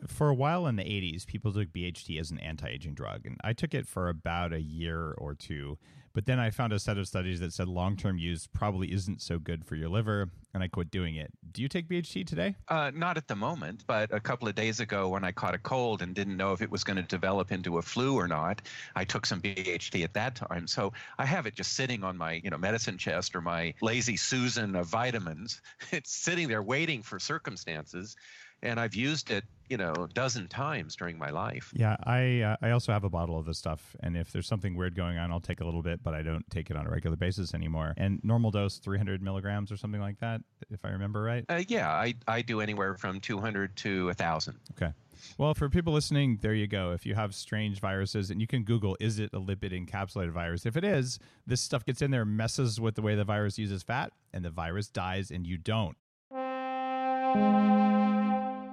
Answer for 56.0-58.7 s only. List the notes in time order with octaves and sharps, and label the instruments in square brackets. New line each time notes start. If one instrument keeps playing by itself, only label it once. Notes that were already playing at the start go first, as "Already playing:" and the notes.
[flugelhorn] C4
[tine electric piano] G#3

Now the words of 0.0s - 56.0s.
For a while in the 80s, people took BHT as an anti aging drug, and I took it for about a year or two. But then I found a set of studies that said long term use probably isn't so good for your liver, and I quit doing it. Do you take BHT today? Uh, not at the moment, but a couple of days ago when I caught a cold and didn't know if it was going to develop into a flu or not, I took some BHT at that time. So I have it just sitting on my you know medicine chest or my lazy Susan of vitamins. It's sitting there waiting for circumstances and I've used it, you know, a dozen times during my life. Yeah, I uh, I also have a bottle of this stuff, and if there's something weird going on, I'll take a little bit, but I don't take it on a regular basis anymore. And normal dose, 300 milligrams or something like that, if I remember right. Uh, yeah, I I do anywhere from 200 to a thousand. Okay. Well, for people listening, there you go. If you have strange viruses, and you can Google, is it a lipid encapsulated virus? If it is, this stuff gets in there, messes with the way the virus uses fat, and the virus dies, and you don't.